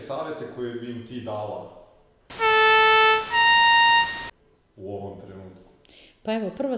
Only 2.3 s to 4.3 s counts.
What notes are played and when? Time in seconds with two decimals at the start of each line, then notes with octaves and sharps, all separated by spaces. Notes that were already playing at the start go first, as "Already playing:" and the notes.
2.41 A4
3.33 A#5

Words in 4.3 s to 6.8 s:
u ovom trenutku? Pa evo, prva